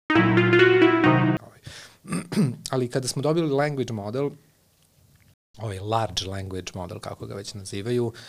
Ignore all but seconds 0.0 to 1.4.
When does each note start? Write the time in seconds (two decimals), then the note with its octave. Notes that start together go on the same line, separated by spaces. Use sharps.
0.10 D#4
0.15 A#2 F#3 E4
0.37 F4
0.53 F4
0.59 F#4
0.82 E4
1.04 C3 D#3 F#3 D#4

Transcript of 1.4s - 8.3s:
Ovaj. ali kada smo dobili language model, ovaj large language model, kako ga već nazivaju,